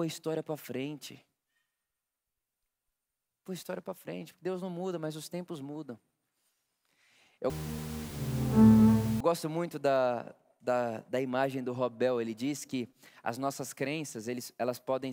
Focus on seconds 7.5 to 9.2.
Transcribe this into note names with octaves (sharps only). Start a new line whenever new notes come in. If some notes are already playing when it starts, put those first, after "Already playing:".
Already playing: D#2
D2 C3
A2 A3